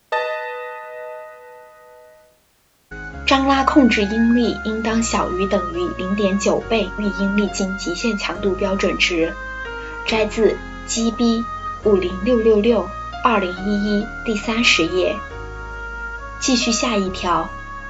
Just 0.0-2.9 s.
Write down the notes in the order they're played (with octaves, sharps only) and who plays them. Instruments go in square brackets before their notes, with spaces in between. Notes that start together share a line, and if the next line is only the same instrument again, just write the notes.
[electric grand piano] B4 D#5 A5 A6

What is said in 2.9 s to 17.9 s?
张拉控制应力应当小于等于零点九倍育婴沥晶极限强度标准值。摘自 GB 五零六六六二零一一第三十页。继续下一条，